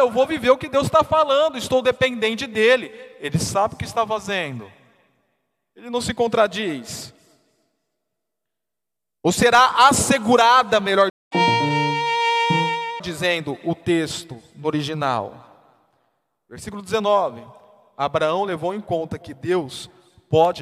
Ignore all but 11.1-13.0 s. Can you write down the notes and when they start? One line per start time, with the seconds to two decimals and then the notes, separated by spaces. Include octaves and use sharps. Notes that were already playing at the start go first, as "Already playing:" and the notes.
11.34 F3 A#4
11.47 A#2
11.60 D3
11.72 A#4
12.50 E3